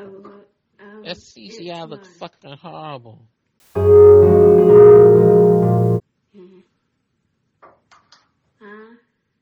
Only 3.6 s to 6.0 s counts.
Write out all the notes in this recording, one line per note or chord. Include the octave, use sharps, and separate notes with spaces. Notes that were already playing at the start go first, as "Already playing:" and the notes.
F#2 G#4
F3 G#3 F#4
G#4
A#2 A#4
F3 G#3
A#2